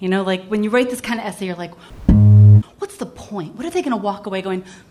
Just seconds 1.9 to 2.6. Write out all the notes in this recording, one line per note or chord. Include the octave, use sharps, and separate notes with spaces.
G#2